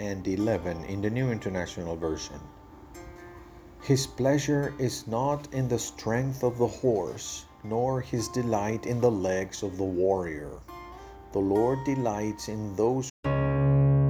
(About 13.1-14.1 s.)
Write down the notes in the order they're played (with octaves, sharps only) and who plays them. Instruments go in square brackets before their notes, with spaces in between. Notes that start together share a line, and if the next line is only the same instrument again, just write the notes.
[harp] C#2 C#4